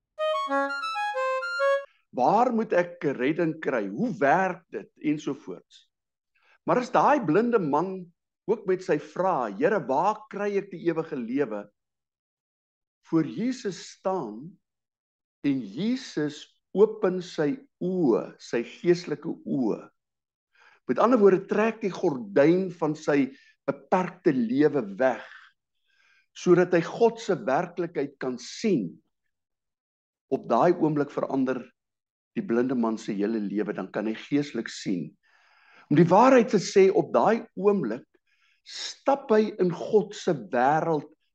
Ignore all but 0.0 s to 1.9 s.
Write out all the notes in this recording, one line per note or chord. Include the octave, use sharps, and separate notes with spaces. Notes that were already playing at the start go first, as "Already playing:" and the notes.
D#5
C#6
C#4
F6
E6
G#5
C5
F6
C#5